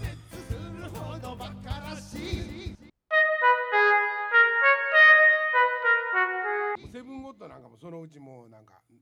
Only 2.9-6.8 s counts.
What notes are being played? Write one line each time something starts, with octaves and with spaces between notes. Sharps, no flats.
D#5
B4
G#4
A#4
C#5
D#5
B4
A#4
F#4
G#4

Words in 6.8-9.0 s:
セブンゴッドなんかもそのうちもうなんか